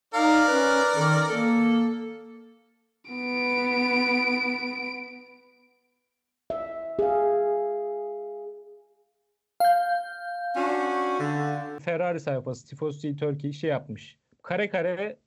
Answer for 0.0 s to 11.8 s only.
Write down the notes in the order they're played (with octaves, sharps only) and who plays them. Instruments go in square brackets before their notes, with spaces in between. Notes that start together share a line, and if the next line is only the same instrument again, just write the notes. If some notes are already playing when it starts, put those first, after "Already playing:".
[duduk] D#4 [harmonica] A#4 D5 [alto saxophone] F5
[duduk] C#4 [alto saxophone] B4
[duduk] D#3 [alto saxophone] A4
[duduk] A#3 [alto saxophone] A4
[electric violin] B3 D7
[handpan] E5
G#4 F5
[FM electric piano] F5 G6
[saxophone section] C#4 D4 F#4
D3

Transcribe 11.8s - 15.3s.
Ferrari sayfası Tifosi Turkey şey yapmış. Kare kare